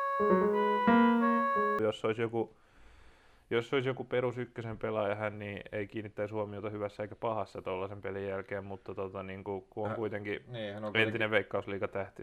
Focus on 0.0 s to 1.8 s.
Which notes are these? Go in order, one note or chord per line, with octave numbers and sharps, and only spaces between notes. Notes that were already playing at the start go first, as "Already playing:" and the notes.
Already playing: C#5
G#3
F#3
G#3
B4
A#3
C#5
G#3